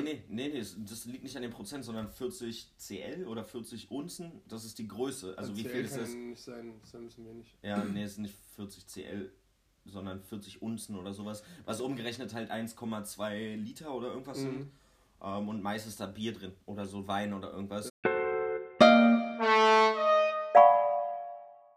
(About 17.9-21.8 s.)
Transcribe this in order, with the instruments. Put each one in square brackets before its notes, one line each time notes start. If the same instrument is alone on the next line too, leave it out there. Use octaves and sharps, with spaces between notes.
[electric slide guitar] F#4 A4 C5
[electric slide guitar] A#3 G5 [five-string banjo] D5 D#5 F5
[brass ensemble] A3
D#5
[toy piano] D5 F5 F#5 G#5 B5 C#6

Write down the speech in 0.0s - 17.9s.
Nee, nee, nee, das liegt nicht an dem Prozent, sondern 40 CL oder 40 Unzen, das ist die Größe. Also, wie CL viel ist das? nicht sein, das ist ein bisschen wenig. Ja, nee, es ist nicht 40 CL, sondern 40 Unzen oder sowas. Was umgerechnet halt 1,2 Liter oder irgendwas mhm. sind. Ähm, und meist ist da Bier drin oder so Wein oder irgendwas.